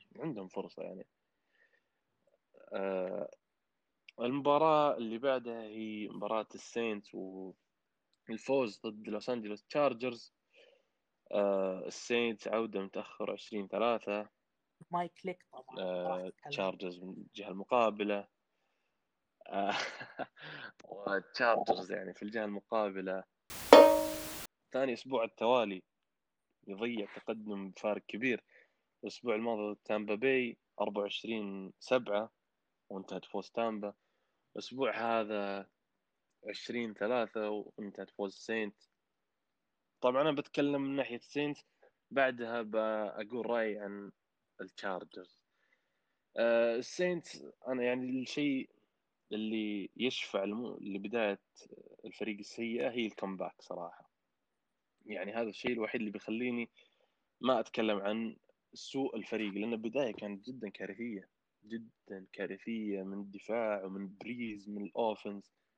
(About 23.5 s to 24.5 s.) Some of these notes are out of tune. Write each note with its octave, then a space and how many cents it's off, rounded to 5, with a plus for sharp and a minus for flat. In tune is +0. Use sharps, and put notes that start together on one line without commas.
D#4 +0 C#5 +45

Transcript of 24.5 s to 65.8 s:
ثاني أسبوع التوالي يضيع تقدم بفارق كبير. الأسبوع الماضي ضد تامبا باي 24 7 وانتهت فوز تامبا. الأسبوع هذا 20 3 وانتهت فوز سينت. طبعا أنا بتكلم من ناحية سينت. بعدها بقول رأيي عن التشارجرز آه، السينت أنا يعني الشيء اللي يشفع. لبدايه الفريق السيئة هي ال comeback صراحة. يعني هذا الشيء الوحيد اللي بيخليني ما أتكلم عن سوء الفريق لأن البداية كانت جدا كارثية جدا كارثية من الدفاع ومن بريز من ال offense